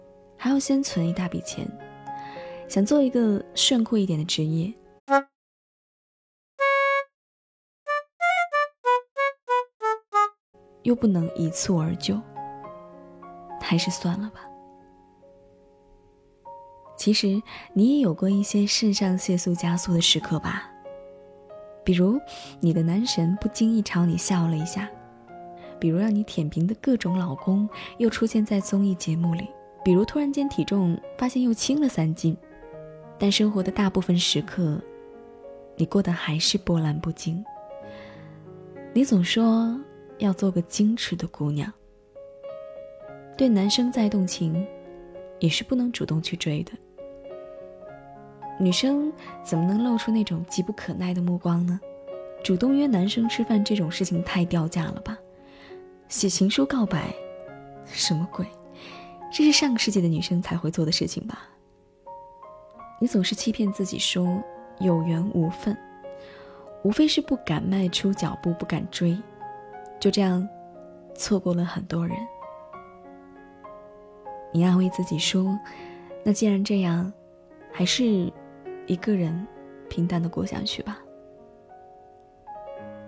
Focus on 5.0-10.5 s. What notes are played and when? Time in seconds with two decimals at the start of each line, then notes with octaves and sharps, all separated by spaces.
5.10 C#4
6.60 C#5
7.88 D5
8.21 F5
8.29 F#5
8.37 F5
8.53 D5
8.86 B4
9.18 C#5
9.49 B4
9.82 A4
10.14 G#4